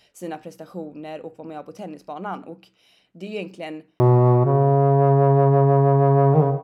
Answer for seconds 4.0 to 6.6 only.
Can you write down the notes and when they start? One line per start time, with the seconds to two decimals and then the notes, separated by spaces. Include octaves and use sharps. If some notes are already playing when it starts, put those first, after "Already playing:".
Already playing: B2
4.46 C#3
6.35 D#3
6.42 C#3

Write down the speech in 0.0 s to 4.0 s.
sina prestationer och vad man gör på tennisbanan. Och det är ju egentligen